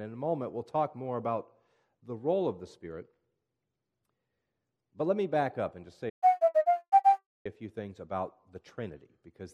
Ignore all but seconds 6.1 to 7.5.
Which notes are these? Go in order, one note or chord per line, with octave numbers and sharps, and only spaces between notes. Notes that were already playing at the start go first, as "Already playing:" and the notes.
F#5
E5
D#5
F5
G5
G5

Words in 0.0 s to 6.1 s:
in a moment, we'll talk more about the role of the Spirit But let me back up and just say